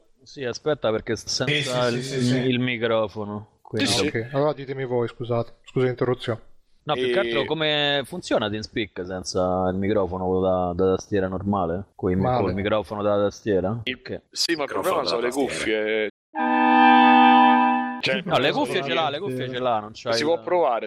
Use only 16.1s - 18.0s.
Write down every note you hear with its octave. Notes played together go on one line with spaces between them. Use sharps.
B3 D#4 G5 A5